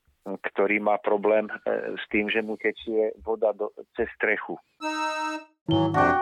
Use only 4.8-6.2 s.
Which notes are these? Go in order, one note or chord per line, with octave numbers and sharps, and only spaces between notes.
D#4 E6
G#2 D#3 E3 F#3 E4 G7
F2 C3 D4 F#4 G5 C#6 D6